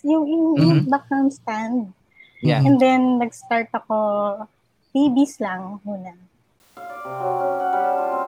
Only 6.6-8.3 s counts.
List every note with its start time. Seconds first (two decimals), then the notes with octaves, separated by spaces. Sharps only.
6.77 F5
6.90 D5
7.05 C3
7.20 F#3
7.40 C#4
7.60 F#5
7.73 G3
7.84 A5
7.98 F4
8.12 C4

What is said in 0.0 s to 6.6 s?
Yung, yung, mm-hmm. yung background stand. Yeah. And then, nag-start ako, TVs lang muna.